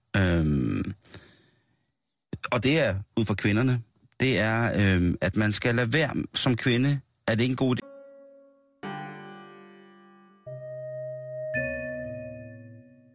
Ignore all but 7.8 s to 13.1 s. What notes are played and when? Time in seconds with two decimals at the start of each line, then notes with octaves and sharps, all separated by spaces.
7.82 C#4
8.83 D3 G3 F4 G5
10.46 C3 D#5
11.54 D2 C3 B3 C#5 A6 D#7
12.04 A2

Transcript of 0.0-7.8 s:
øh, og det er ud fra kvinderne, det er, øh, at man skal lade være som kvinde, er det ikke en god